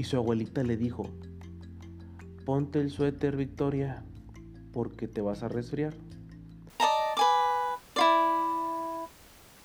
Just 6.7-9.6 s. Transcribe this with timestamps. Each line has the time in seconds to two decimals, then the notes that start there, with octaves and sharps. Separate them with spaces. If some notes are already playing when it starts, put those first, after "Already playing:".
6.80 D5 D#5 A5 A#5
7.17 B4 G#5 D6
7.96 E4 F4 D5